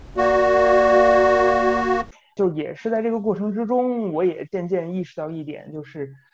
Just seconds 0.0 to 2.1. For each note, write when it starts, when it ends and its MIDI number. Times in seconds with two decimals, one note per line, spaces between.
0.17 2.01 58
0.17 2.01 66
0.17 1.78 74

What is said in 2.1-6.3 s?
就也是在这个过程之中，我也渐渐意识到一点，就是